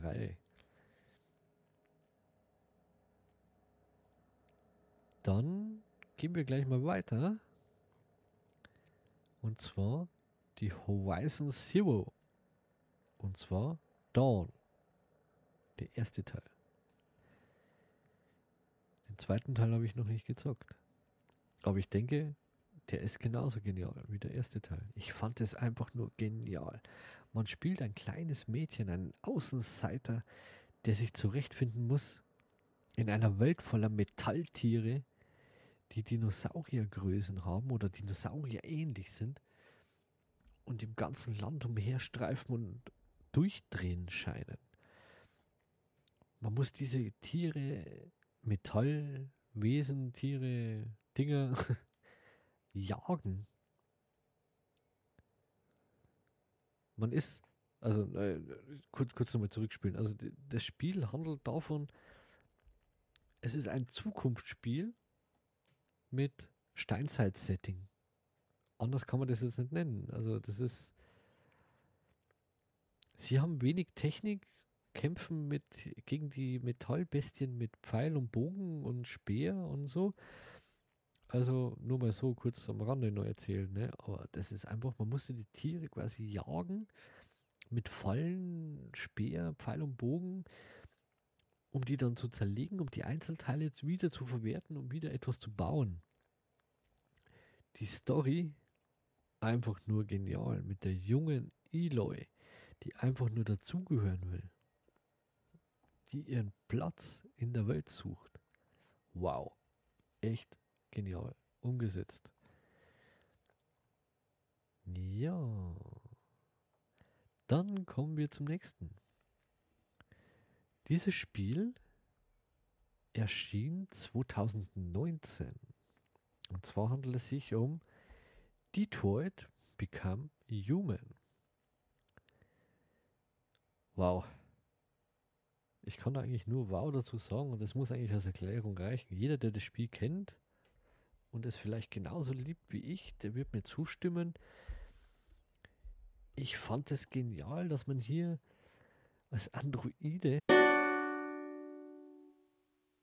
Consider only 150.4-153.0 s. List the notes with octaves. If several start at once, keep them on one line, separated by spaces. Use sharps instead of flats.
D4 F#4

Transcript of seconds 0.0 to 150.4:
Reihe. Dann gehen wir gleich mal weiter. Und zwar die Horizon Zero. Und zwar Dawn. Der erste Teil. Den zweiten Teil habe ich noch nicht gezockt. Aber ich denke, der ist genauso genial wie der erste Teil. Ich fand es einfach nur genial. Man spielt ein kleines Mädchen, einen Außenseiter, der sich zurechtfinden muss in einer Welt voller Metalltiere, die Dinosauriergrößen haben oder Dinosaurier ähnlich sind und im ganzen Land umherstreifen und durchdrehen scheinen. Man muss diese Tiere, Metallwesen, Tiere, Dinge jagen. Man ist, also äh, kurz, kurz nochmal zurückspielen. Also das Spiel handelt davon, es ist ein Zukunftsspiel mit Steinzeit-Setting. Anders kann man das jetzt nicht nennen. Also das ist, sie haben wenig Technik, kämpfen mit gegen die Metallbestien mit Pfeil und Bogen und Speer und so. Also nur mal so kurz am Rande neu erzählen, ne? Aber das ist einfach, man musste die Tiere quasi jagen mit Fallen, Speer, Pfeil und Bogen, um die dann zu zerlegen, um die Einzelteile jetzt wieder zu verwerten, um wieder etwas zu bauen. Die Story einfach nur genial mit der jungen Eloy, die einfach nur dazugehören will, die ihren Platz in der Welt sucht. Wow, echt genial umgesetzt. Ja, dann kommen wir zum nächsten. Dieses Spiel erschien 2019. Und zwar handelt es sich um Detroit Become Human. Wow. Ich kann da eigentlich nur wow dazu sagen und das muss eigentlich als Erklärung reichen. Jeder, der das Spiel kennt und es vielleicht genauso liebt wie ich, der wird mir zustimmen. Ich fand es genial, dass man hier als Androide